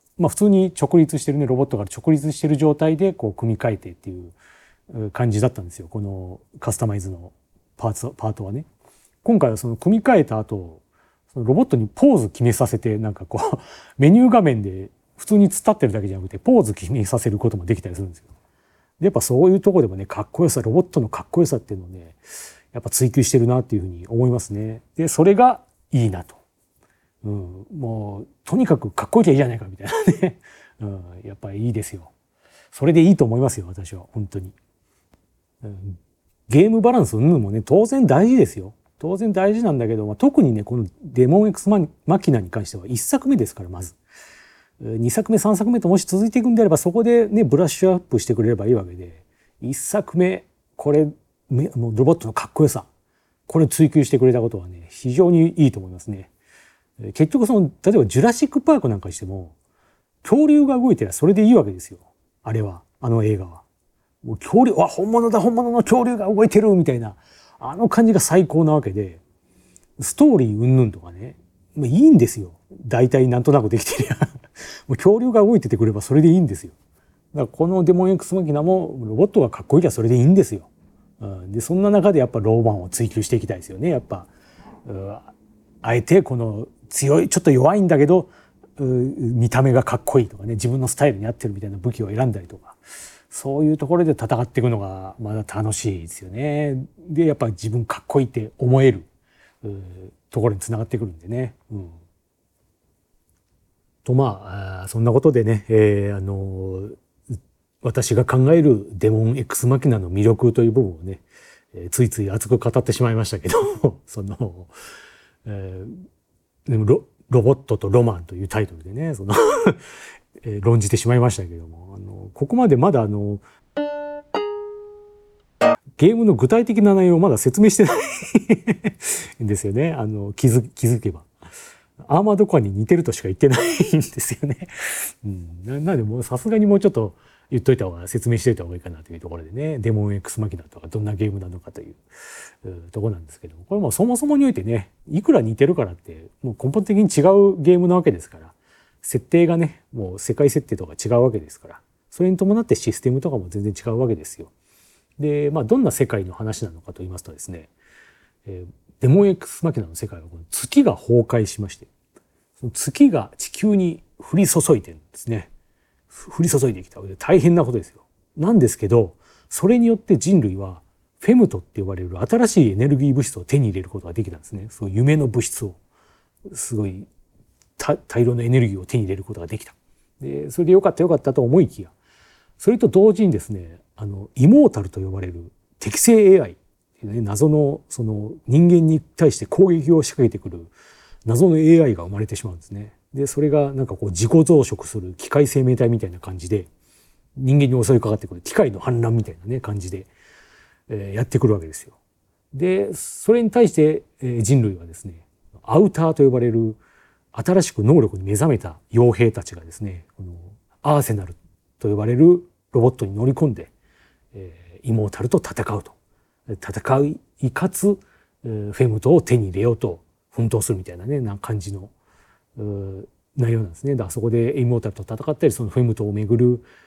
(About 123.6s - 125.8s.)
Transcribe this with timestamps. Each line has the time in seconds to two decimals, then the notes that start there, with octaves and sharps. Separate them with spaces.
123.77 D4
124.34 G#4 A#5
125.61 A2 A#3 D5 D#5 F#5